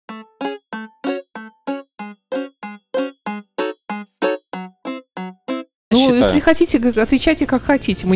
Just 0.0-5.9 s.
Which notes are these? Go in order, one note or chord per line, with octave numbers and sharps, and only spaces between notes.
A3
C#4 G#4
A3
C#4 F#4 C#5
A3
C#4 F#4 C#5
G#3
C#4 F#4 C5
G#3
C#4 F#4 C5
G#3
D#4 F#4 A4 C#5
G#3
D#4 F#4 A4 C#5
F#3
C4 E4
F#3
C4 E4